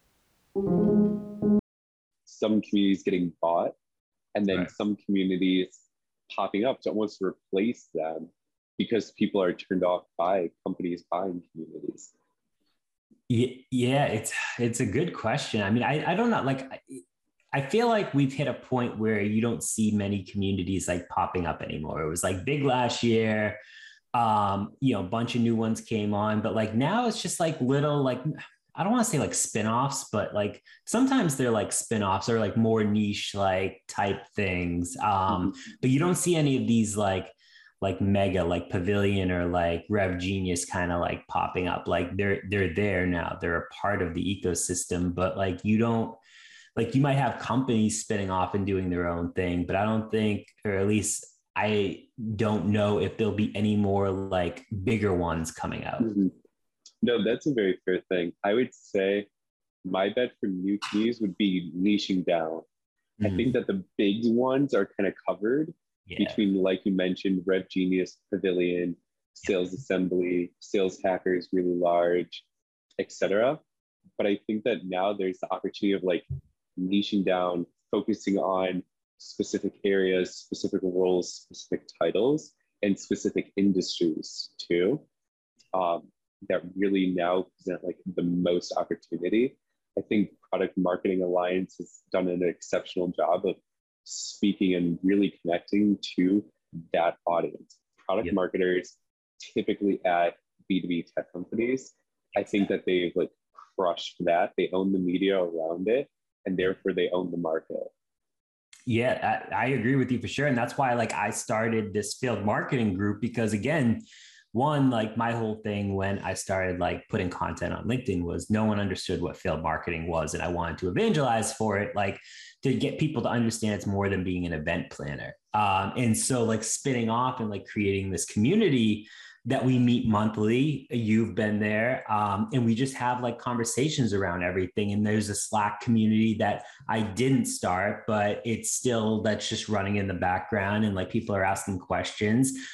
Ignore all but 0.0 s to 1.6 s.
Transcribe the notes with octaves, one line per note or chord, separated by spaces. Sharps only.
G3
F3
G#3
G#3
G#3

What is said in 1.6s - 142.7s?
some communities getting bought and then right. some communities popping up to almost replace them because people are turned off by companies buying communities. Yeah, it's it's a good question. I mean, I, I don't know. Like, I feel like we've hit a point where you don't see many communities like popping up anymore. It was like big last year. Um, you know, a bunch of new ones came on, but like now it's just like little like I don't want to say like spin-offs, but like sometimes they're like spin-offs or like more niche like type things. Um, mm-hmm. but you don't see any of these like like mega like pavilion or like rev genius kind of like popping up. Like they're they're there now. They're a part of the ecosystem but like you don't like you might have companies spinning off and doing their own thing but i don't think or at least i don't know if there'll be any more like bigger ones coming out. Mm-hmm. no that's a very fair thing. I would say my bet for new keys would be niching down. Mm-hmm. i think that the big ones are kind of covered yeah. between, like you mentioned, Rev Genius, Pavilion, Sales Assembly, Sales Hackers, really large, etc. But I think that now there's the opportunity of like niching down, focusing on specific areas, specific roles, specific titles, and specific industries too. Um, that really now present like the most opportunity. I think Product Marketing Alliance has done an exceptional job of speaking and really connecting to that audience. Product yep. marketers typically at B2B tech companies, I think that they've like crushed that. They own the media around it and therefore they own the market. Yeah, I, I agree with you for sure. And that's why like I started this field marketing group because again, one like my whole thing when i started like putting content on linkedin was no one understood what field marketing was and i wanted to evangelize for it like to get people to understand it's more than being an event planner. Um, and so, like spinning off and like creating this community that we meet monthly. You've been there, um, and we just have like conversations around everything. And there's a Slack community that I didn't start, but it's still that's just running in the background, and like people are asking questions.